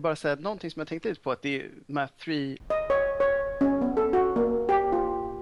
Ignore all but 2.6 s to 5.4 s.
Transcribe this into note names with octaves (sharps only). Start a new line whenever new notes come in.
D#5
C#5
C#5
C#4
B3
A4
F#4
A#3
G4
F4